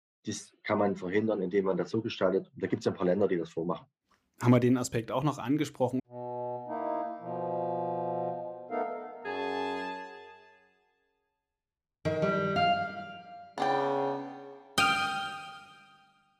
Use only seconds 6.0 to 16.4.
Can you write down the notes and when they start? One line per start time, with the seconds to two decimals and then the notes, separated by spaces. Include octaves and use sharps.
6.07 B2
6.68 A#3 D#4 E4
7.20 B2 F3
8.71 A3 B3 D#4 A4 A#4 F5
9.25 F#2 G#4 A5
12.05 D#3
12.22 G3
12.56 F5
13.58 C#3 B3 D4 G5
14.78 G5 D#6 F6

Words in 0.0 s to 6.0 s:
Das kann man verhindern, indem man das so gestaltet. Und da gibt es ein paar Länder, die das vormachen haben wir den Aspekt auch noch angesprochen.